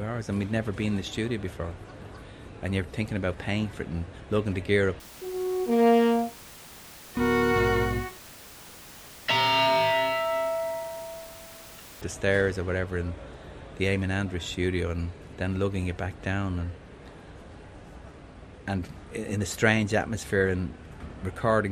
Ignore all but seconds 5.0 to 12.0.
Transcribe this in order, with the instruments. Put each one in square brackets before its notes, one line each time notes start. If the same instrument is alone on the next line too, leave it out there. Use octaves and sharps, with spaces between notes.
[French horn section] F#4
A#3
[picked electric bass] D1 B3 [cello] F#4 [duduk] A#4
[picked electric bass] A#1 G#2 B2
[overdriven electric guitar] E5 A#5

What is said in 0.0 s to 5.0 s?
hours? And we'd never been in the studio before, and you're thinking about paying for it and lugging the gear up